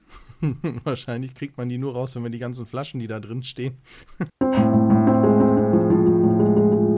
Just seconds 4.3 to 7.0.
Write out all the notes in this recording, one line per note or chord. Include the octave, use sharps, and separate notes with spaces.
C4
A2
A2
A2
C4
G#3
C4
C4
F3
F3
F3
A2
G#3
G#3
G#3